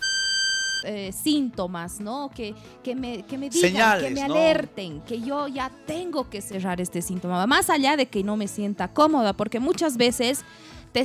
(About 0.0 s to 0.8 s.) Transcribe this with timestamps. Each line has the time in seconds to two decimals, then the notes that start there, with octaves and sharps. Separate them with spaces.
0.02 G6